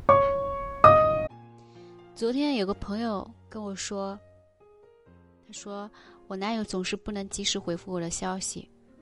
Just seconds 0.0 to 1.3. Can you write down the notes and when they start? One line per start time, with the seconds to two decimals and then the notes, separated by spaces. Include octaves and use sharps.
0.09 C#5 C#6
0.84 D#5 D#6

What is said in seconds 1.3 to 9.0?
昨天有个朋友跟我说，他说我男友总是不能及时回复我的消息，